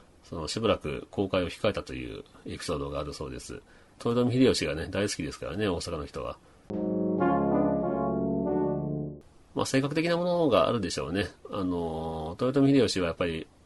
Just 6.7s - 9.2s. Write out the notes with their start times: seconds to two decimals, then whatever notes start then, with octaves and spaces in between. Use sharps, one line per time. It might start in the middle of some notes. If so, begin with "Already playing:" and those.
Already playing: G#1 G#2 F#3
7.18 C#2 C#3 F3 G#3 C#4 F4
7.49 B3 D4
7.81 C#2 C#3 F#3 A3 C#4 F4
8.44 D2 D3 F3 G#3 D4 F#4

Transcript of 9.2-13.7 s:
まあ性格的なものがあるでしょうね。あの、豊臣秀吉はやっぱり